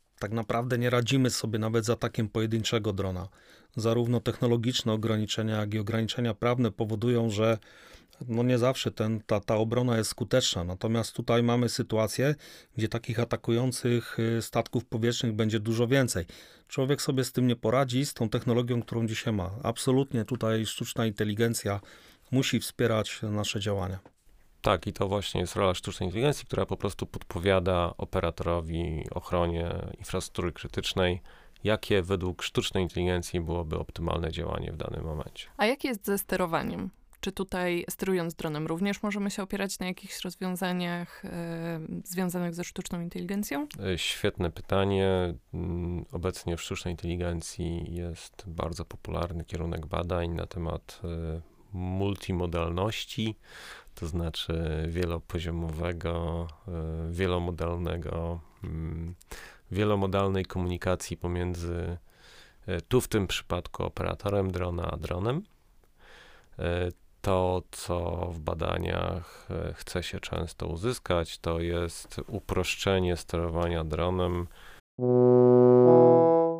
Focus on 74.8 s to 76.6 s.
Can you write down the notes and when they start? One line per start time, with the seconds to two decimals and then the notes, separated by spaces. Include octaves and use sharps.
75.00 B2
75.86 E3